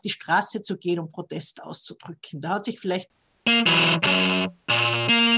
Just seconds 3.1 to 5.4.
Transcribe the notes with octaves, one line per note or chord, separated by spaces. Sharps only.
A#3
E3 F#3
B1 F#2
A#2
A#3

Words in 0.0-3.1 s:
die Straße zu gehen, um Protest auszudrücken. Da hat sich vielleicht